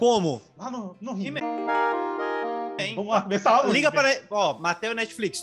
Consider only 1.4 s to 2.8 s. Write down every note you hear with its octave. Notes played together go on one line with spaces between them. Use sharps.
A#3 D#4
G4
D#4 A#4 F5 G#5
G4
F4
A#4 D#5 G#5
A#3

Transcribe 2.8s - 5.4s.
He-Man. Vamos lá começar lá Liga para. Ó, Mattel e Netflix.